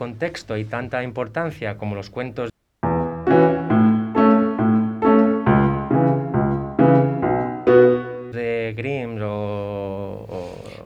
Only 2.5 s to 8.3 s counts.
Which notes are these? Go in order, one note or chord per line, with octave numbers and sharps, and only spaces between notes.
E2
E3 C#4 F#4
A2
A3 C#4 A4
A2
A3 C#4 A4
C#2
C#3 E3
C#2
C#3 E3
B1
B2 B3 F#4